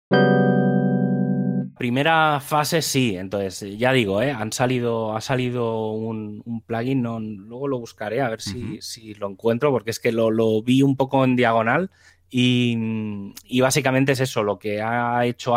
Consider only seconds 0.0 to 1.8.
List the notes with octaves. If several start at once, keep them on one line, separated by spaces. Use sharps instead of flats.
C#3 F#3 G3 B3 G6